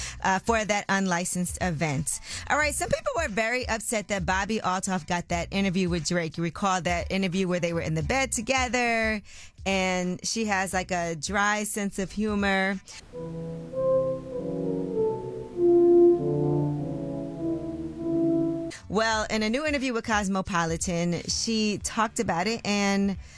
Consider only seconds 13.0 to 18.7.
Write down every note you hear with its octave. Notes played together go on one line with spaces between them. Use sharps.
E2 C#3 E3 B4
C2 C3 E3 C5
F#2 C#3 E3 B4
A#4
C2 B2 A4
E2 C#3 E3 F4
F2 D3
C#2 C#3 E3
D#2 D#3 E4
D2 C#3 E3 E4